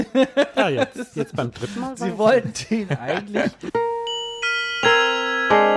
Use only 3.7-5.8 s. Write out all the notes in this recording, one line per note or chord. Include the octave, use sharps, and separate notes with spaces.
A#4
F#7
F6 B6 D#7
C4 A#4 E6 G#6 F7
G#3 D4 C5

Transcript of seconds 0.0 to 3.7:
Ja, jetzt, jetzt beim dritten Mal. Sie wollten den eigentlich,